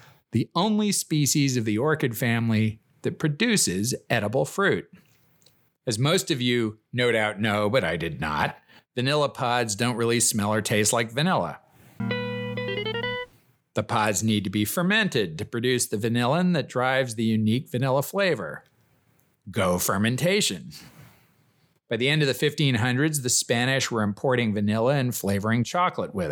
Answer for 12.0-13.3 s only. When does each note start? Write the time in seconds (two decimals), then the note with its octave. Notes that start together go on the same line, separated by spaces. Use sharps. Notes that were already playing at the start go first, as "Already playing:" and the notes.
Already playing: A#2 G3 A#3
12.11 B4
12.57 B4
12.68 G4
12.77 G#4
12.86 A4
12.94 A#4
13.03 B4